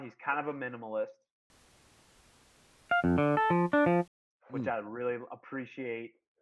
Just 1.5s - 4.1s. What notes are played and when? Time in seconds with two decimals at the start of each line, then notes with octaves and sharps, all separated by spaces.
2.91 F5
3.04 F2
3.18 D3
3.37 A4
3.50 F3
3.73 D4
3.86 F3